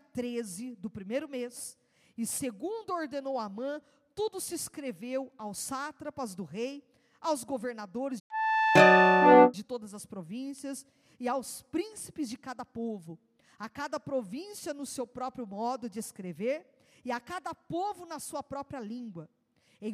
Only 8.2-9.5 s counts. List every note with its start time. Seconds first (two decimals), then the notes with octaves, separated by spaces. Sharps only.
8.33 A5
8.75 F#3 D5 D#5
9.23 B3 D4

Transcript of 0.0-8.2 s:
13 do primeiro mês, e segundo ordenou Amã, tudo se escreveu aos sátrapas do rei, aos governadores